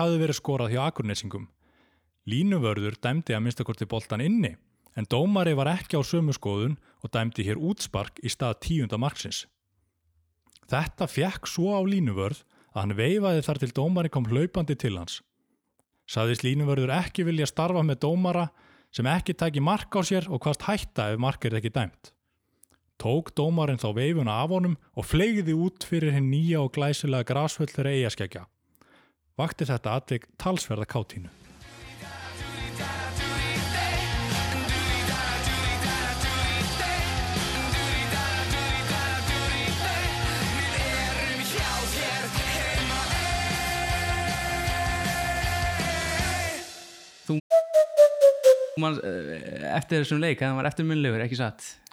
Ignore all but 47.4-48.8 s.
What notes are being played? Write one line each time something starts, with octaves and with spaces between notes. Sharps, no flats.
E5
D#5
D5
C#5
C5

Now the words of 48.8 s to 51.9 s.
mann eftir þessum leik, það var eftirminnlegur, ekki satt?